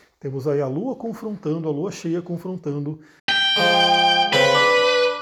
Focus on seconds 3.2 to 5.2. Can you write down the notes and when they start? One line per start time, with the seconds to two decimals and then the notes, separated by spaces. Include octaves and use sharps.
3.29 G5
3.56 F3 G#3
4.33 C#3 C4 B4
4.55 D4